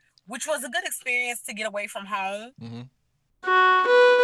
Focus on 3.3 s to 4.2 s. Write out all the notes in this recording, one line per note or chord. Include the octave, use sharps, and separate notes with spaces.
F#4
B4